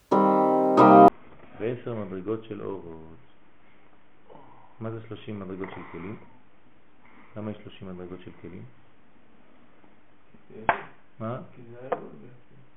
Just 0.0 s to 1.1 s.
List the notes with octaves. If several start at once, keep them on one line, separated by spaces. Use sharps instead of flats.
D#3 G3 C4
C3 D#3 G3 A#3 D#4 D#5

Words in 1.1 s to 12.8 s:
ו-10 מדרגות של אורות. מה זה 30 מדרגות של כלים? למה יש 30 מדרגות של כלים? מה? זה אלול בעצם.